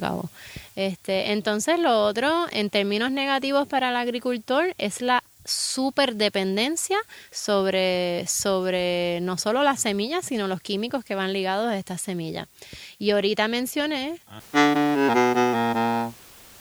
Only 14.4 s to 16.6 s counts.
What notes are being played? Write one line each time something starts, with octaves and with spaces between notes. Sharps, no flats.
D3
D3
C#3
A#2
B2
B2
A#2
A#2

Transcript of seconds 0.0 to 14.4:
cabo. Este, entonces lo otro, en términos negativos para el agricultor, es la superdependencia sobre, sobre no solo las semillas, sino los químicos que van ligados a estas semillas. Y ahorita mencioné...